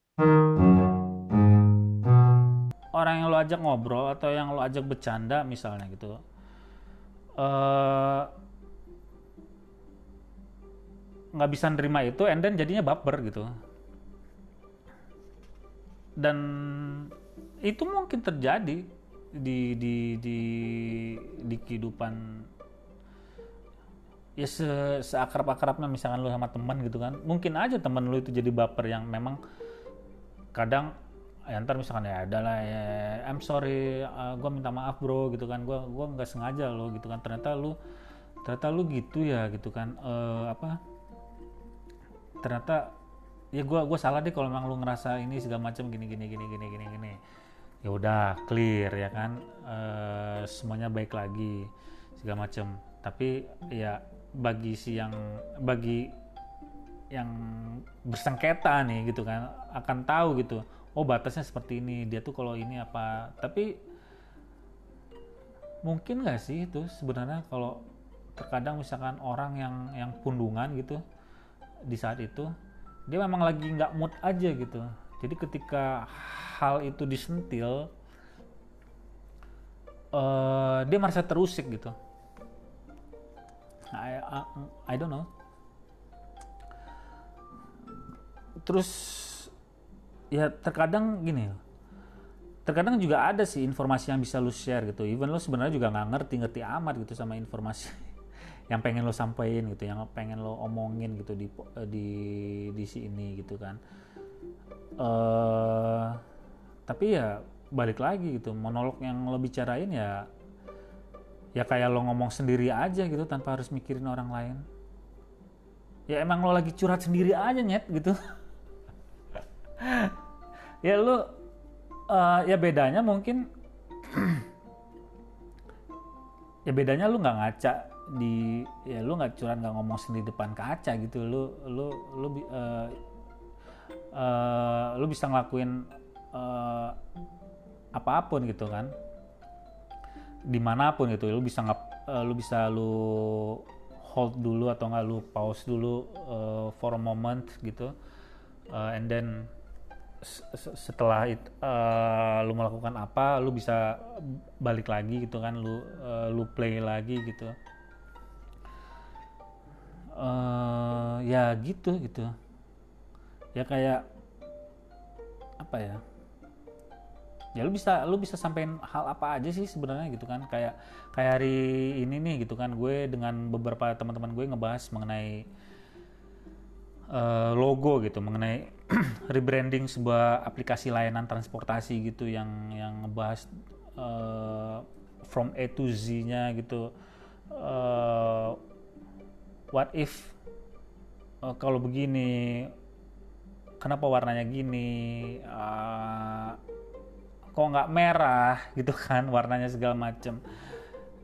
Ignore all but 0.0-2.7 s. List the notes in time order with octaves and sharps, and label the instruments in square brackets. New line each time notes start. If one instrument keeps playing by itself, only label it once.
[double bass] D#3
F#2
G#2
B2